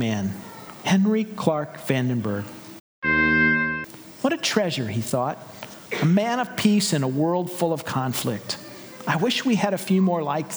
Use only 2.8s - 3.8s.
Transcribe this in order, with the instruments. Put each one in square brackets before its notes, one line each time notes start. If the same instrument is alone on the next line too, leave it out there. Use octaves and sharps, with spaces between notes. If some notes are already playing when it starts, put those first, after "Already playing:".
[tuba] D#2 [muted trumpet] C5